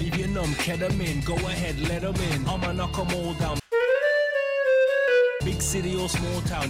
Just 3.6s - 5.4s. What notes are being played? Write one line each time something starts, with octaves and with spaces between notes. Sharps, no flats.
A#4
B4
C5
C#5
D5
C#5
C5
C#5
B4